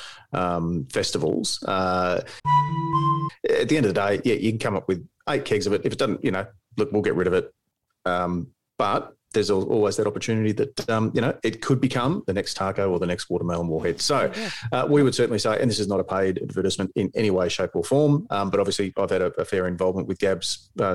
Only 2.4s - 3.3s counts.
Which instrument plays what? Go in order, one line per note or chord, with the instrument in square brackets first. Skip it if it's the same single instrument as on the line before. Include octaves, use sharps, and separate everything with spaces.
[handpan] D3 [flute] B5
[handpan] E3
[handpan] D3 [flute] C6